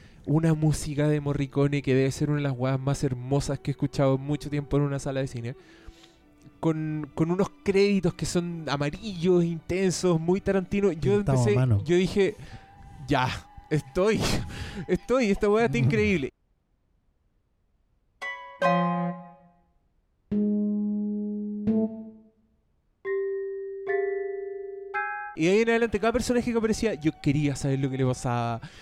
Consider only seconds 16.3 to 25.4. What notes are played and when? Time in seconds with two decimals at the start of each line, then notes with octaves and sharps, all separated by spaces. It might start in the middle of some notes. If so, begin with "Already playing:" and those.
18.22 C#5 B5
18.62 F3 C#5 F5 G#5 C6 D#6
20.32 G#3
21.67 A3
23.05 G4 A#6
23.87 G4 G#4 F5 A6 B6
24.94 G#5 E6 G6 G#6 C7 D#7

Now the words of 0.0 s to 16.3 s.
una música de Morricone que debe ser una de las weas más hermosas que he escuchado en mucho tiempo en una sala de cine. Con, con unos créditos que son amarillos, intensos, muy Tarantino. Yo Pintado empecé, yo dije, ya, estoy, estoy, esta weá está increíble.